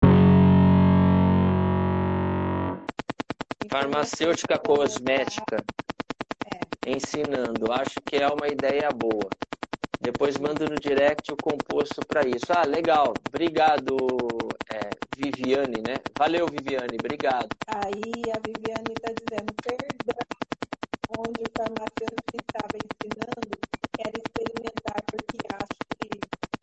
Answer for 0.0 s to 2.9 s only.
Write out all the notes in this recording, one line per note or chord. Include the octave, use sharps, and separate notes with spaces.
F#2 C#3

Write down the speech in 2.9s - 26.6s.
Farmacêutica cosmética. É. Ensinando. Acho que é uma ideia boa. Depois mando no direct o composto para isso. Ah, legal. Obrigado, é, Viviane, né? Valeu, Viviane. Obrigado. Aí a Viviane está dizendo, perdão, onde o farmacêutico estava ensinando, quero experimentar porque acho que